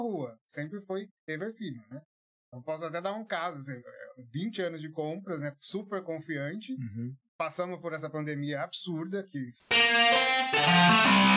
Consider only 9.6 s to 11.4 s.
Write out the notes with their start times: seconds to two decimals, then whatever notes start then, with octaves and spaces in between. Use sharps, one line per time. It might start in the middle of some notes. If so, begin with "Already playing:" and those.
9.71 A#3
10.12 C5 G5
10.54 A4 F#5
10.68 F3
10.89 A3
11.05 G3 C4